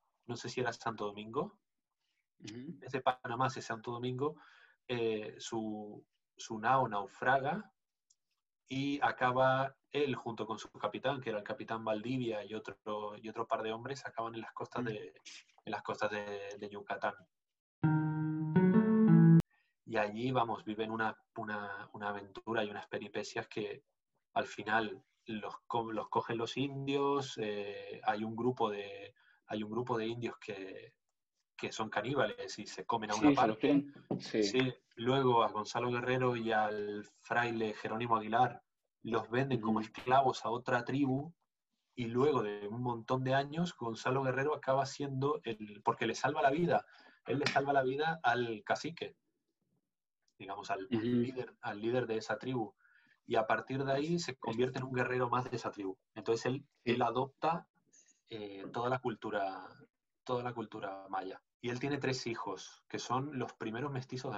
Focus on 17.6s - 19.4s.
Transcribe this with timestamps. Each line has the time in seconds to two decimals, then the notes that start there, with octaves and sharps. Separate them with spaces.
17.84 D#3
18.56 F#3
18.74 A3
19.08 E3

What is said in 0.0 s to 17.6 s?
no sé si era Santo Domingo, desde Panamá hacia Santo Domingo, eh, su, su nao naufraga y acaba él junto con su capitán, que era el capitán Valdivia y otro, y otro par de hombres, acaban en las costas de, en las costas de, Yucatán.